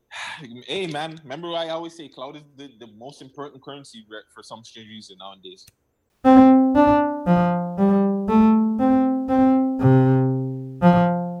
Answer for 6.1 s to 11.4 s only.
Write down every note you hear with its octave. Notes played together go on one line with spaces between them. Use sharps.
C4
D4
F3
G3
A3
C4
C4
C3
F3